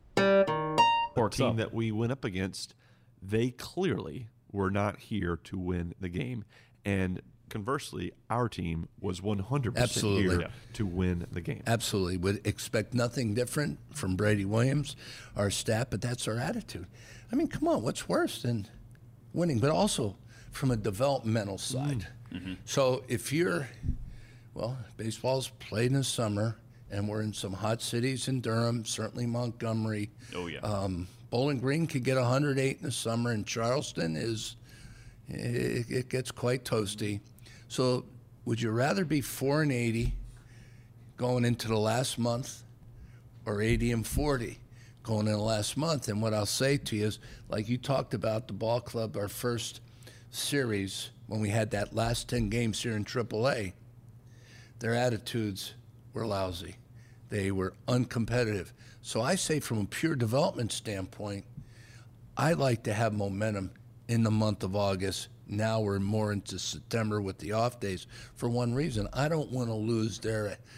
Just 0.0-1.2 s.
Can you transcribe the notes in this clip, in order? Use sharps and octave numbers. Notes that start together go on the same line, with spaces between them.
G3
D#3
A#5